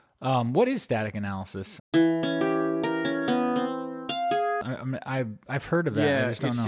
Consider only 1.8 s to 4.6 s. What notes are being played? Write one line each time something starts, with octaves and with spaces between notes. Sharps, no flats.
E3
C#4
G4
A#4
C#4
B3
C4
F5
G#4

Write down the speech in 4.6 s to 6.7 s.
I, I I've heard of that. Yeah, I just don't it's know.